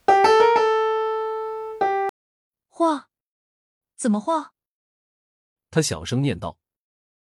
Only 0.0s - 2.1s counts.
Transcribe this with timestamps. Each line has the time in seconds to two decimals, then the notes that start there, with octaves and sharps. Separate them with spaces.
0.08 G4
0.24 A4
0.40 A#4
0.56 A4
1.81 G4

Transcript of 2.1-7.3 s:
画？怎么画？他小声念道。